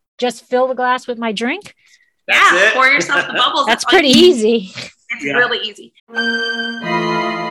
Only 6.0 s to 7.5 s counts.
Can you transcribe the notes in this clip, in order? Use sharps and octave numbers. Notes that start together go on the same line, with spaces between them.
A#3 G6
E3 A3 F4 D#5 B5 C7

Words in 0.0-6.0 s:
just fill the glass with my drink. That's yeah, it. pour yourself the bubbles. That's pretty easy. It's Yeah. really easy.